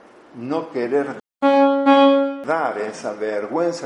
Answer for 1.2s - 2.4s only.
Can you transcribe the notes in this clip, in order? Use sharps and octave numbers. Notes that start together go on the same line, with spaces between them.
C#4
C#4